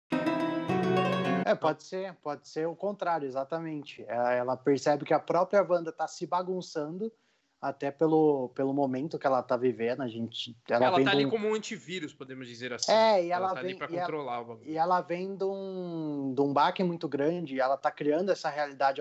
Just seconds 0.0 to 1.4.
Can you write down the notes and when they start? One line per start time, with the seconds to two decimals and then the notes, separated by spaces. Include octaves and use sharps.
0.12 E3 C4 D#4
0.26 E4
0.40 E4
0.68 C3 F#3 A3 F#4
0.83 F#4
0.97 C#5
1.05 C5
1.12 C#5
1.24 C#3 F#3 A3 C4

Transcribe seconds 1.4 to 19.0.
É, pode ser, pode ser o contrário, exatamente. É, ela percebe que a própria Wanda tá se bagunçando até pelo, pelo momento que ela tá vivendo, a gente... Ela, ela tá ali um... como um antivírus, podemos dizer assim. É, e ela, ela tá vem, ali pra controlar ela, o bagulho. E ela vem de um, de um baque muito grande, ela tá criando essa realidade